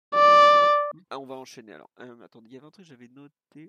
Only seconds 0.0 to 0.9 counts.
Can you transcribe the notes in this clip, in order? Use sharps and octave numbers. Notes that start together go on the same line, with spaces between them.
D5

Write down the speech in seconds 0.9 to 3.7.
ah, on va enchaîner alors. attendez, il y avait un truc que j'avais noté.